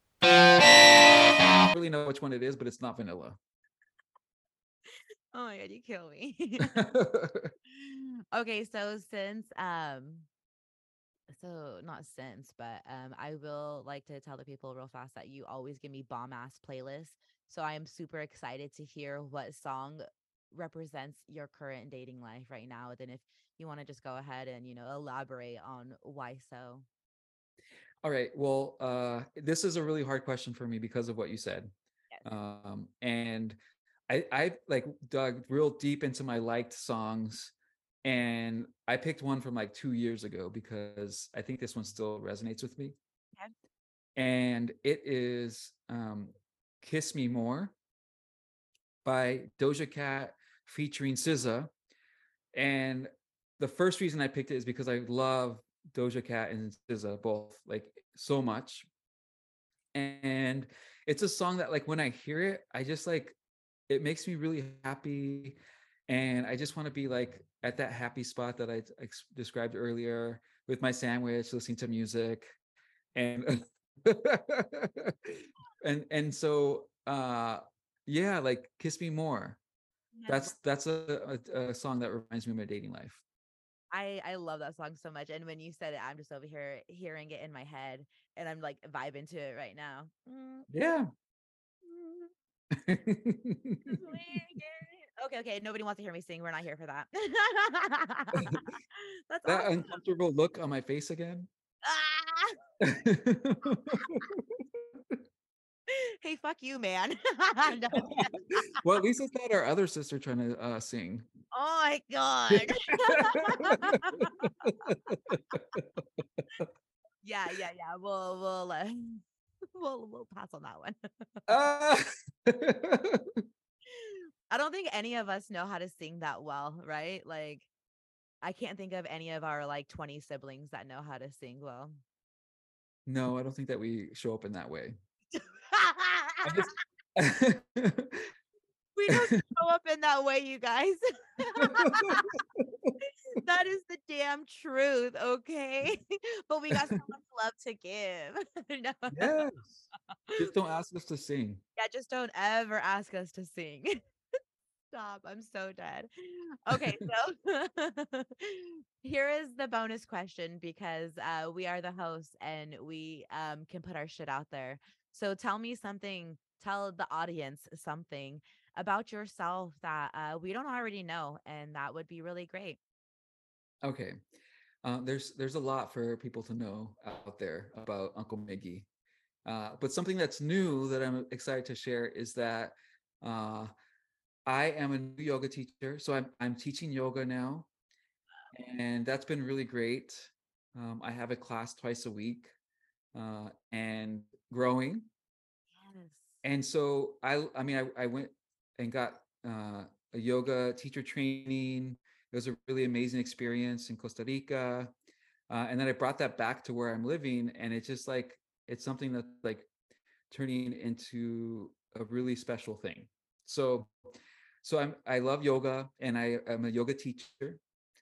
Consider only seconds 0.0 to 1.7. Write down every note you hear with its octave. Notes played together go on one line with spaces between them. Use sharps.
F3 F#5
D4 F4 A#6 B6
D#5
F#2